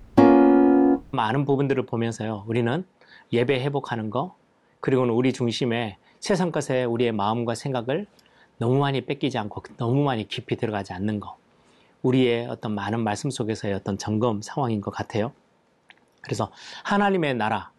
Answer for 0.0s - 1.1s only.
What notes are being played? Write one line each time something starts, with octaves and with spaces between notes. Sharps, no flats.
A#3 B3 C#4 F4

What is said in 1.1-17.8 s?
많은 부분들을 보면서요, 우리는 예배 회복하는 거, 그리고는 우리 중심에 세상 것에 우리의 마음과 생각을 너무 많이 뺏기지 않고 너무 많이 깊이 들어가지 않는 거. 우리의 어떤 많은 말씀 속에서의 어떤 점검 상황인 것 같아요. 그래서 하나님의 나라,